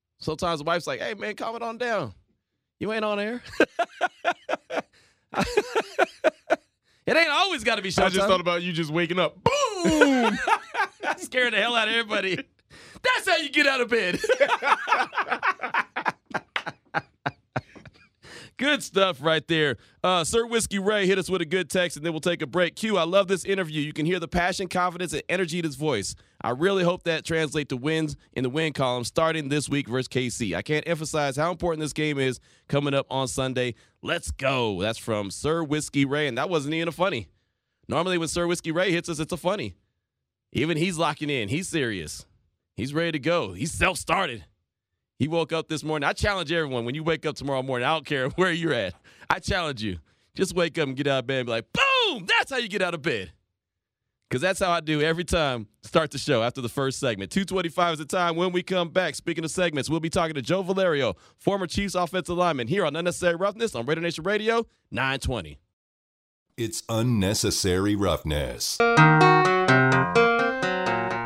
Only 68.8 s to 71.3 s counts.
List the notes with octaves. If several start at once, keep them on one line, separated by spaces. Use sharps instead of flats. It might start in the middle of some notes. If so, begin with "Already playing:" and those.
Already playing: A#3
D#3
F#4
F#3
C3
F2
A#3
C4
F#3
A#2
A#2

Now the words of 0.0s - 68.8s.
Sometimes the wife's like, hey, man, calm it on down. You ain't on air. it It ain't always got to be showtime. I just thought about you just waking up. Boom! Scaring the hell out of everybody. That's how you get out of bed. Good stuff right there. Uh, Sir Whiskey Ray hit us with a good text, and then we'll take a break. Q, I love this interview. You can hear the passion, confidence, and energy in his voice. I really hope that translates to wins in the win column starting this week versus KC. I can't emphasize how important this game is coming up on Sunday. Let's go. That's from Sir Whiskey Ray, and that wasn't even a funny. Normally, when Sir Whiskey Ray hits us, it's a funny. Even he's locking in. He's serious. He's ready to go. He's self started. He woke up this morning. I challenge everyone when you wake up tomorrow morning, I don't care where you're at. I challenge you. Just wake up and get out of bed and be like, boom, that's how you get out of bed. Because that's how I do every time start the show after the first segment. 225 is the time when we come back. Speaking of segments, we'll be talking to Joe Valerio, former Chiefs offensive lineman, here on Unnecessary Roughness on Raider Nation Radio 920. It's Unnecessary Roughness.